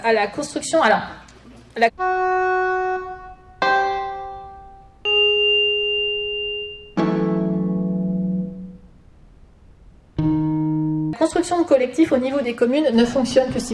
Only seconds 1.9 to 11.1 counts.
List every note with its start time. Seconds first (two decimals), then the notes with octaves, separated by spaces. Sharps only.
1.99 F#4
3.62 G4 C5
5.05 G#4 F7
6.97 F#2 E3 A3
10.18 D#3